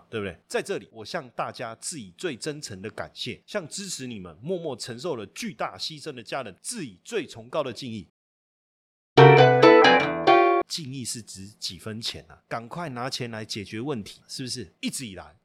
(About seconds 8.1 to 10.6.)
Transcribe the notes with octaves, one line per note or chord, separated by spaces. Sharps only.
C#3 F#4 G4 A4 A#4
C3 B4 F#5
B3 E4 A4 B4
F2 F#3 C4 B4 D5 G#5
E2 G2
F4 G4 C#5